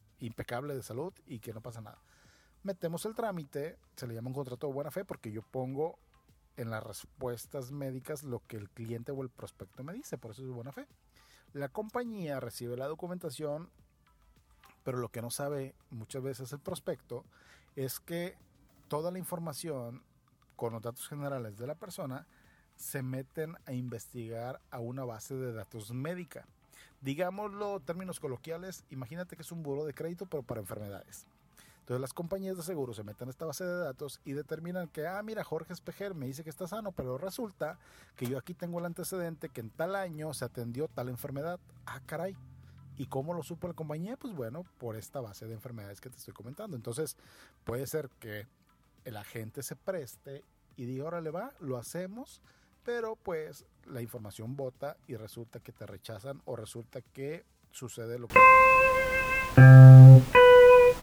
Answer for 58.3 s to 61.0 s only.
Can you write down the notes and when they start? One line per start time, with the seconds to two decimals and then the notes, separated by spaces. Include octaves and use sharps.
58.36 C5
59.57 C3
60.35 B4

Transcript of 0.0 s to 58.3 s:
impecable de salud y que no pasa nada. Metemos el trámite, se le llama un contrato de buena fe porque yo pongo en las respuestas médicas lo que el cliente o el prospecto me dice, por eso es buena fe. La compañía recibe la documentación, pero lo que no sabe muchas veces el prospecto es que toda la información con los datos generales de la persona se meten a investigar a una base de datos médica. Digámoslo términos coloquiales, imagínate que es un buro de crédito pero para enfermedades. Entonces las compañías de seguro se meten a esta base de datos y determinan que, ah, mira, Jorge Espejer me dice que está sano, pero resulta que yo aquí tengo el antecedente que en tal año se atendió tal enfermedad. Ah, caray. ¿Y cómo lo supo la compañía? Pues bueno, por esta base de enfermedades que te estoy comentando. Entonces, puede ser que el agente se preste y diga, órale va, lo hacemos, pero pues la información vota y resulta que te rechazan o resulta que sucede lo